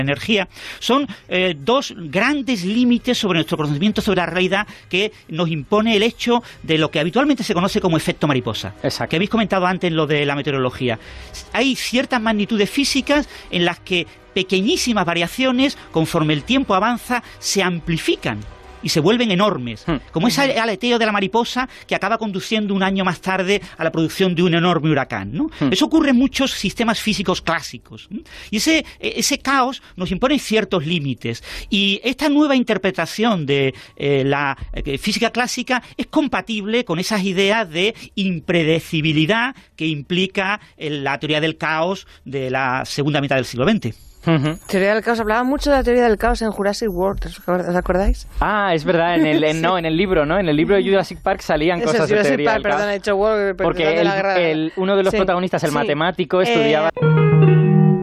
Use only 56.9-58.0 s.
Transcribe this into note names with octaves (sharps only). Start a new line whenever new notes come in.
B4
D#3 A#4
G#4
D#3
G4
F#4
G3